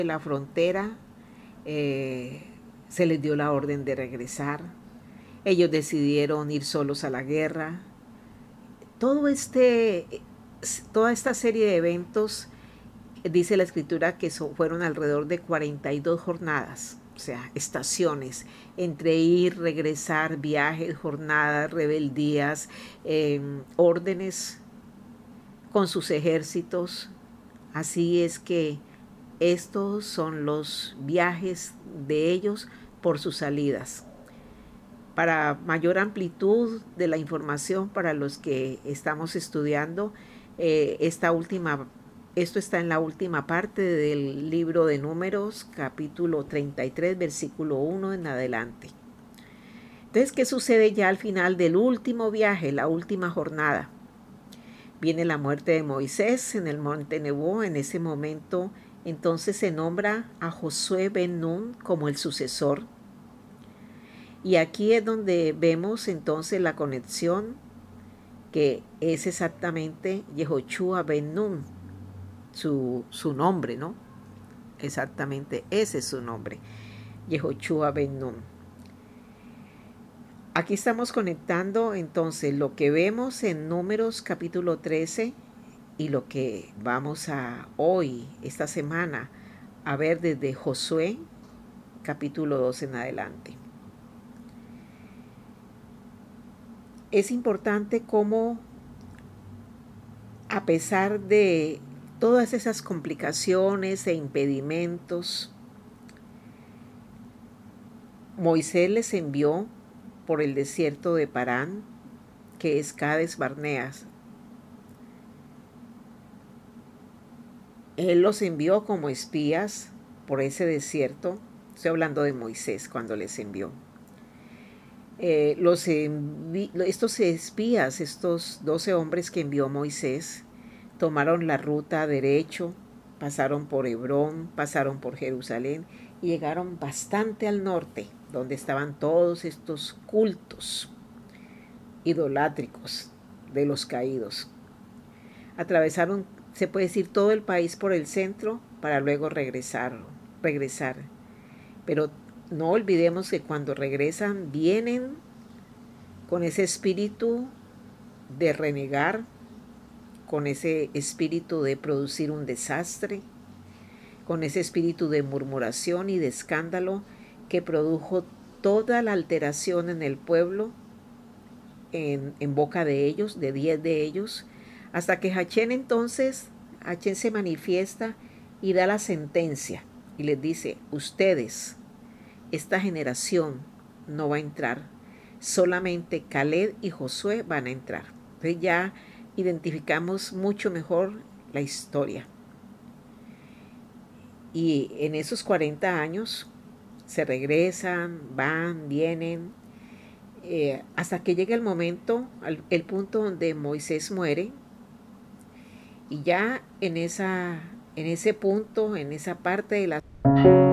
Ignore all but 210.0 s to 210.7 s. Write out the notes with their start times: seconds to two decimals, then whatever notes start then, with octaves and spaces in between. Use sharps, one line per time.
210.25 C#3
210.44 F#3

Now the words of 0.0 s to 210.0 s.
la frontera, eh, se les dio la orden de regresar. Ellos decidieron ir solos a la guerra. Todo este, toda esta serie de eventos dice la escritura que fueron alrededor de 42 jornadas, o sea, estaciones, entre ir, regresar, viajes, jornadas, rebeldías, em, órdenes con sus ejércitos. Así es que estos son los viajes de ellos por sus salidas. Para mayor amplitud de la información para los que estamos estudiando eh, esta última esto está en la última parte del libro de números, capítulo 33, versículo 1 en adelante. Entonces, ¿qué sucede ya al final del último viaje, la última jornada? Viene la muerte de Moisés en el monte Nebo. En ese momento, entonces se nombra a Josué Ben Nun como el sucesor. Y aquí es donde vemos entonces la conexión que es exactamente Yehoshua Ben Nun, su, su nombre, ¿no? Exactamente, ese es su nombre, Yehoshua Ben Nun. Aquí estamos conectando entonces lo que vemos en Números capítulo 13 y lo que vamos a hoy, esta semana, a ver desde Josué capítulo 2 en adelante. Es importante cómo, a pesar de todas esas complicaciones e impedimentos, Moisés les envió por el desierto de Parán, que es Cades Barneas. Él los envió como espías por ese desierto. Estoy hablando de Moisés cuando les envió. Eh, los estos espías, estos doce hombres que envió Moisés, tomaron la ruta derecho, pasaron por Hebrón, pasaron por Jerusalén y llegaron bastante al norte, donde estaban todos estos cultos idolátricos de los caídos. Atravesaron, se puede decir, todo el país por el centro para luego regresar, regresar. Pero no olvidemos que cuando regresan vienen con ese espíritu de renegar, con ese espíritu de producir un desastre, con ese espíritu de murmuración y de escándalo que produjo toda la alteración en el pueblo, en, boca de ellos, de diez de ellos, hasta que Hachén entonces, Hachén se manifiesta y da la sentencia y les dice, ustedes, esta generación no va a entrar, solamente Caled y Josué van a entrar. Entonces ya identificamos mucho mejor la historia. Y en esos 40 años se regresan, van, vienen, eh, hasta que llega el momento, el punto donde Moisés muere. Y ya en, esa, en ese punto, en esa parte de la